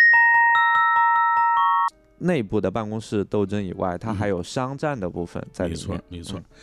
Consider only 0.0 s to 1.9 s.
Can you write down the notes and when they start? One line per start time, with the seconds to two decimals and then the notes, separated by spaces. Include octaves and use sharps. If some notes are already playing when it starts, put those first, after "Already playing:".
Already playing: A#6
0.13 A#5
0.34 A#5
0.55 E6
0.75 E6
0.96 A#5
1.16 E6
1.37 A#5
1.57 C#6